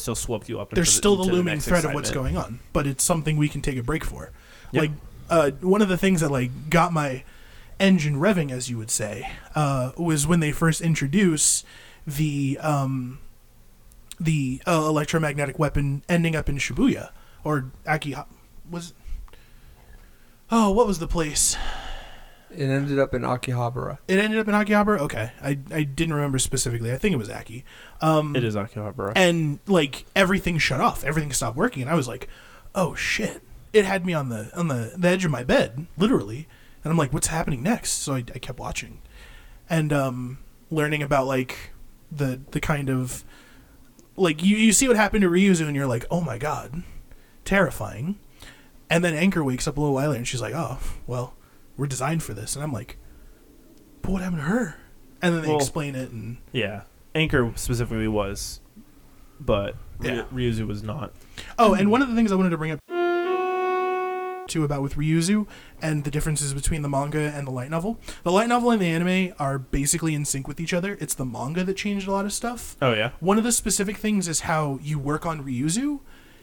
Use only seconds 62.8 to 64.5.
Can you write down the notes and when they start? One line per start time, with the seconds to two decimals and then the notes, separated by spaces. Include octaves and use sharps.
62.90 F4
63.27 F#4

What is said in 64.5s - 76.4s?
too about with Ryuzu and the differences between the manga and the light novel. The light novel and the anime are basically in sync with each other. It's the manga that changed a lot of stuff. Oh yeah, One of the specific things is how you work on Ryuzu.